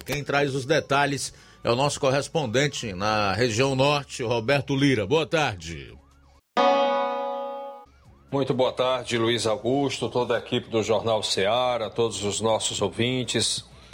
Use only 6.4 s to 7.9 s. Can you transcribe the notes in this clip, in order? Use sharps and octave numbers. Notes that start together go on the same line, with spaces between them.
B3 C#4